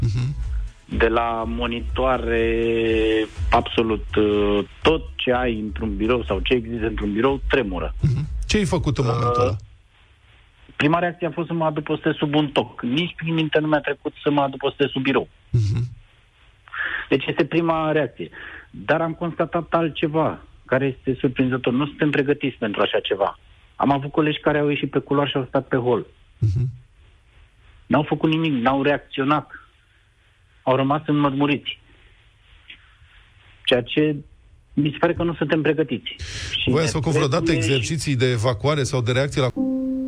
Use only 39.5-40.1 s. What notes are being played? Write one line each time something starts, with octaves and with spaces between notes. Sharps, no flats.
C4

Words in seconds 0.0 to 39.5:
Mhm. De la monitoare, absolut uh, tot ce ai într-un birou sau ce există într-un birou, tremură. Mhm. Ce ai făcut în momentul ăla? Prima reacție a fost să mă adăpostez sub un toc. Nici prin minte nu mi-a trecut să mă adăpostez sub birou. Mhm. Deci este prima reacție. Dar am constatat altceva care este surprinzător. Nu suntem pregătiți pentru așa ceva. Am avut colegi care au ieșit pe culoar și au stat pe hol. Mhm. N-au făcut nimic, n-au reacționat. Au rămas înmărmuriți. Ceea ce mi se pare că nu suntem pregătiți. Și Voi ne ați făcut vreodată trebuie și- exerciții de evacuare sau de reacție la